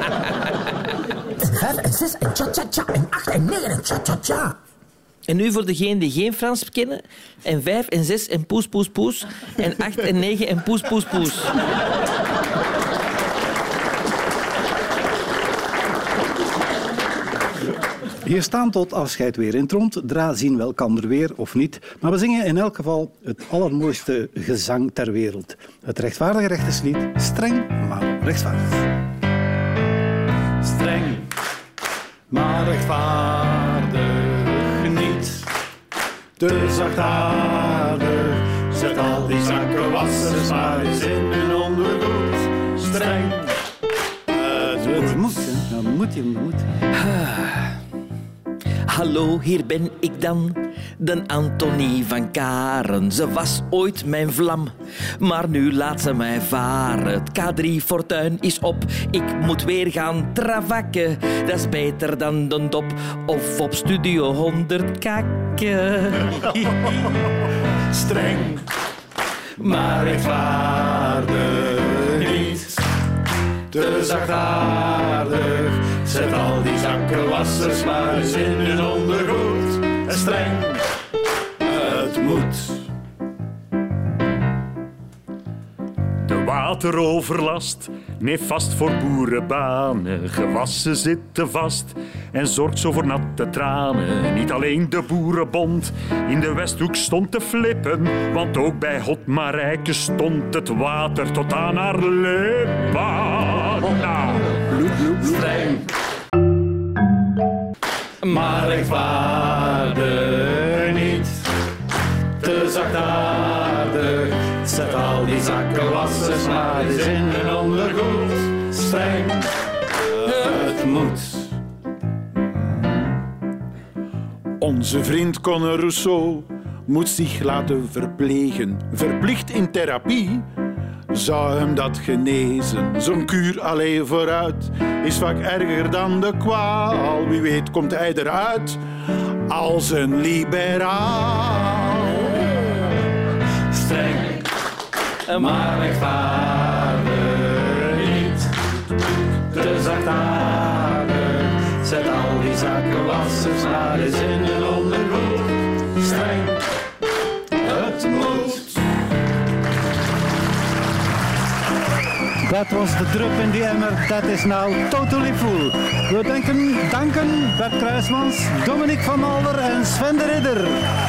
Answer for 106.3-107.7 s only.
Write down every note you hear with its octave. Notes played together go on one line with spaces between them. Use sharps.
F#2 E3 F4
A#2 G3 G#3
A4 E5 F#5